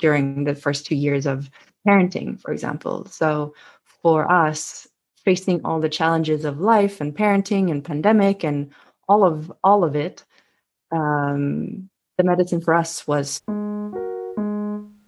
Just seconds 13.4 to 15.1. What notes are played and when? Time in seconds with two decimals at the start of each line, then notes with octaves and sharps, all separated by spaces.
13.48 G#3
13.93 F#4 A#4
14.37 G#3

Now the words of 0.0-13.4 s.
during the first two years of parenting, for example. So for us, facing all the challenges of life and parenting and pandemic and all of all of it, um, the medicine for us was